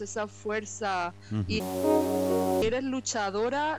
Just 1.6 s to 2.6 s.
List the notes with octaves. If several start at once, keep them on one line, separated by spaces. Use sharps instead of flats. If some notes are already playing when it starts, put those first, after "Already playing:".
Already playing: F#2 F#3
D#4 G#4
F#4 A#4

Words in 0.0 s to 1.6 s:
esa fuerza y